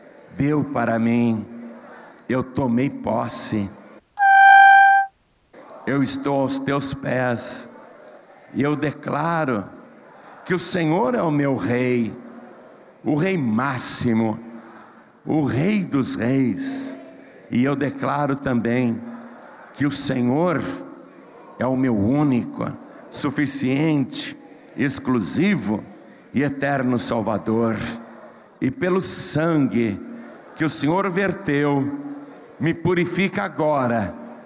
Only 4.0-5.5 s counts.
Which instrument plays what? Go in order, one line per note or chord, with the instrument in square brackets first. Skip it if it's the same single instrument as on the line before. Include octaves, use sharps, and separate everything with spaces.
[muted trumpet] G5